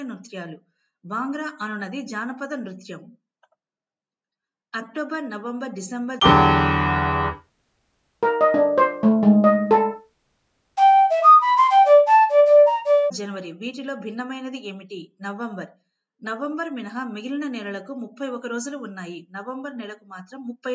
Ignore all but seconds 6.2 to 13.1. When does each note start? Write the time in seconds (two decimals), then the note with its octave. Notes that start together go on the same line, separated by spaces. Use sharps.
6.21 E2 D3 F#3 G4 D6 G7
8.23 A#4
8.41 D#5
8.54 D4
8.78 C5
9.03 A3
9.23 G#3
9.44 D#5
9.71 A4
10.77 G5
11.10 E5
11.23 D#6
11.41 B5
11.57 C6
11.70 G5
11.85 D5
12.06 A5
12.29 D5
12.45 D5
12.66 A#5
12.85 D5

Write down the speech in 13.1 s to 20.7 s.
జనవరి వీటిలో భిన్నమైనది ఏమిటి? నవంబర్. నవంబర్ మినహా మిగిలిన నెలలకు ముప్పై ఒక రోజులు ఉన్నాయి. నవంబర్ నెలకు మాత్రం ముప్పై